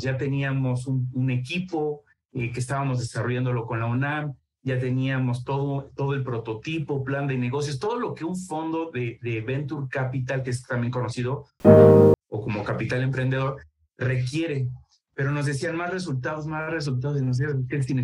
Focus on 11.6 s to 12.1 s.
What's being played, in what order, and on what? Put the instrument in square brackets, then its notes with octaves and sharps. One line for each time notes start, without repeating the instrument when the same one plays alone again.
[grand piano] G#2 D#3 G3 A#3 D#5